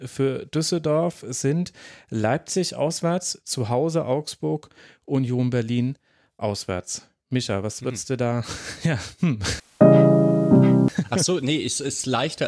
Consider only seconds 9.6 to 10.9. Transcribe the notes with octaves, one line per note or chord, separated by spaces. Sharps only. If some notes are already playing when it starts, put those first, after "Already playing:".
C#3 E3 G3 D#5
C3 E3 G3